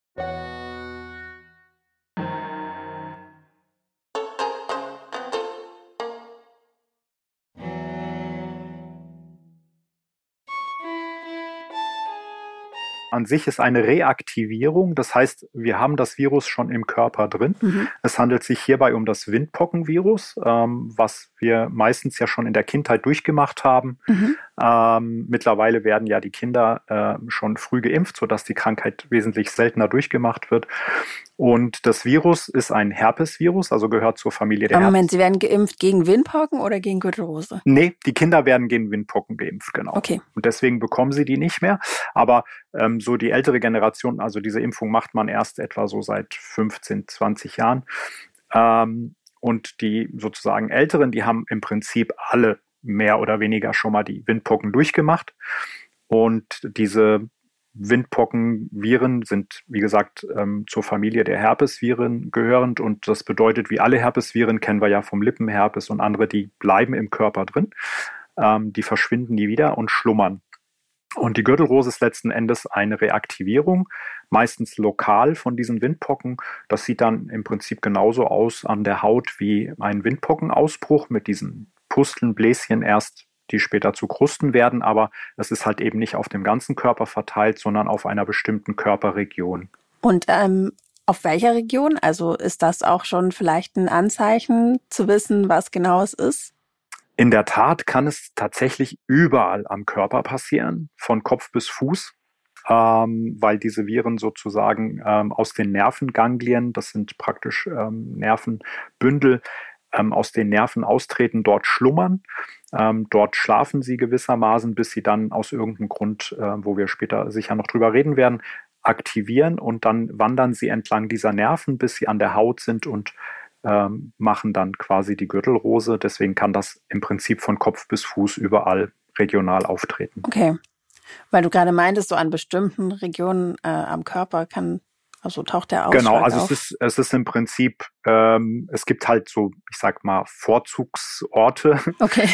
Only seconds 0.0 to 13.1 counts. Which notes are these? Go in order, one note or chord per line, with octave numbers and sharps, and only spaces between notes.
E2 B2 F#4 C#5 F#5
F#2 D#3 C5
A4 C#5
G#4 A#4 C5
C#3 G#3 C5
F3 B3 C4
F4 A4 C5
A#3
E2 E3 F#3
C#6
E4
E4
A5
G#4
A#5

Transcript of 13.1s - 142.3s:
an sich ist eine Reaktivierung. Das heißt, wir haben das Virus schon im Körper drin. Mhm. Es handelt sich hierbei um das Windpockenvirus, ähm, was wir meistens ja schon in der Kindheit durchgemacht haben. Mhm. Ähm, mittlerweile werden ja die Kinder äh, schon früh geimpft, sodass die Krankheit wesentlich seltener durchgemacht wird. Und das Virus ist ein Herpesvirus, also gehört zur Familie der Aber Moment, Sie werden geimpft gegen Windpocken oder gegen Gürtelrose? Nee, die Kinder werden gegen Windpocken geimpft, genau. Okay. Und deswegen bekommen sie die nicht mehr. Aber ähm, so die ältere Generation, also diese Impfung macht man erst etwa so seit 15, 20 Jahren. Ähm, und die sozusagen Älteren, die haben im Prinzip alle mehr oder weniger schon mal die Windpocken durchgemacht. Und diese Windpockenviren sind, wie gesagt, ähm, zur Familie der Herpesviren gehörend und das bedeutet, wie alle Herpesviren kennen wir ja vom Lippenherpes und andere, die bleiben im Körper drin, ähm, die verschwinden nie wieder und schlummern. Und die Gürtelrose ist letzten Endes eine Reaktivierung, meistens lokal von diesen Windpocken. Das sieht dann im Prinzip genauso aus an der Haut wie ein Windpockenausbruch mit diesen Pusteln, Bläschen erst die später zu Krusten werden, aber es ist halt eben nicht auf dem ganzen Körper verteilt, sondern auf einer bestimmten Körperregion. Und ähm, auf welcher Region? Also ist das auch schon vielleicht ein Anzeichen zu wissen, was genau es ist? In der Tat kann es tatsächlich überall am Körper passieren, von Kopf bis Fuß, ähm, weil diese Viren sozusagen ähm, aus den Nervenganglien, das sind praktisch ähm, Nervenbündel, ähm, aus den Nerven austreten, dort schlummern. Ähm, dort schlafen sie gewissermaßen, bis sie dann aus irgendeinem Grund, äh, wo wir später sicher noch drüber reden werden, aktivieren und dann wandern sie entlang dieser Nerven, bis sie an der Haut sind und ähm, machen dann quasi die Gürtelrose. Deswegen kann das im Prinzip von Kopf bis Fuß überall regional auftreten. Okay. Weil du gerade meintest, so an bestimmten Regionen äh, am Körper kann Also taucht der auf? Genau, also auf? es ist, es ist im Prinzip, ähm, es gibt halt so, ich sag mal, Vorzugsorte, okay.